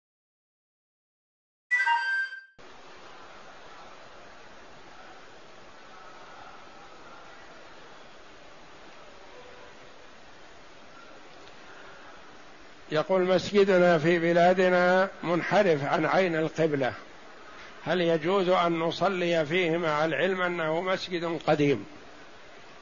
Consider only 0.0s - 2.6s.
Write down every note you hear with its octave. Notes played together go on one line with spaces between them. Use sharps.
B6
G6
A#5
G6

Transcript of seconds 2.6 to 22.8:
يقول مسجدنا في بلادنا منحرف عن عين القبلة. هل يجوز أن نصلي فيه مع العلم أنه مسجد قديم؟